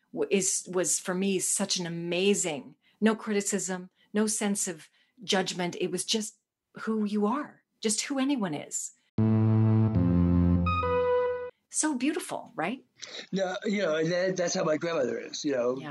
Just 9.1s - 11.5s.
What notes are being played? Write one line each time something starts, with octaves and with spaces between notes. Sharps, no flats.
A2
F2
D#6
B4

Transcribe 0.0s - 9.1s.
is was for me such an amazing no criticism, no sense of judgment. It was just who you are, just who anyone is.